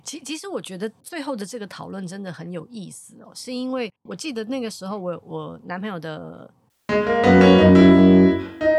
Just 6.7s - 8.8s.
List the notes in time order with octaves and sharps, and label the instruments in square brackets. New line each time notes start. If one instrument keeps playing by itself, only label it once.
[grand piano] G#3
A#3
[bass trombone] F#2 [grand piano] B3
[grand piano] C#4
[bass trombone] F#2 [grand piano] D#4
[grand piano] E4
[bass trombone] F#2
[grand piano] D#4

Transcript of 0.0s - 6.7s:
其其实我觉得最后的这个讨论真的很有意思哦，是因为我记得那个时候我，我我男朋友的